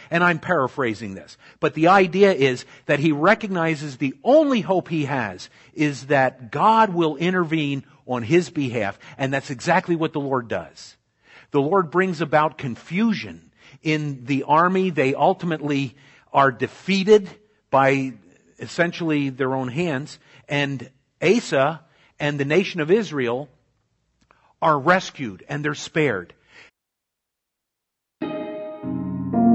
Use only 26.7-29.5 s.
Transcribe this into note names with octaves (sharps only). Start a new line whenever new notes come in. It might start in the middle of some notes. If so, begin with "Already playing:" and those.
D#4 G#4 D#5
F#2 C3
A#3 F4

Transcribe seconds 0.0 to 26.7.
And I'm paraphrasing this. But the idea is that he recognizes the only hope he has is that God will intervene on his behalf. And that's exactly what the Lord does. The Lord brings about confusion in the army. They ultimately are defeated by essentially their own hands, and Asa and the nation of Israel are rescued and they're spared.